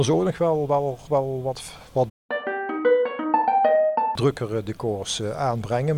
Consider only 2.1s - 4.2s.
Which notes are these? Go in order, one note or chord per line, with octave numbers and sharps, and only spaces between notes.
D5
G4
D#4
B4
C#5
D#4
A5
G5
D#5
A5